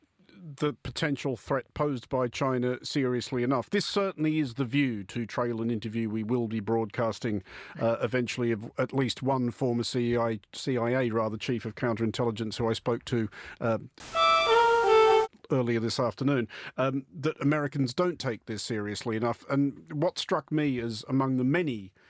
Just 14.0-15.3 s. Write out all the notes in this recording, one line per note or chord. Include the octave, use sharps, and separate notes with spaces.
E5 D6
A#4
G4 A4